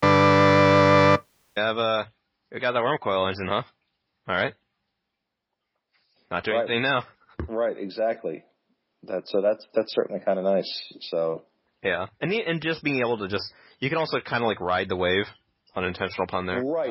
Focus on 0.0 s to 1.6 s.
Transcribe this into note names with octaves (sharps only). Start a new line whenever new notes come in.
G2 D3 B4 D5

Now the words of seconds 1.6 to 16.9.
have a you got that Wurmcoil Engine, huh? All right. Not doing Right. anything now. right, exactly. That, so that's, that's certainly kind of nice. So, Yeah, and the, and just being able to just you can also kind of like ride the wave, unintentional pun there. Right.